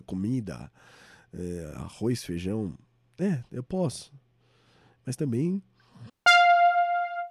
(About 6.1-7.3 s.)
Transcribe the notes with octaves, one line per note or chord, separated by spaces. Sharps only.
F5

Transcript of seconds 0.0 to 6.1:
comida, é, arroz, feijão. É, eu posso. Mas também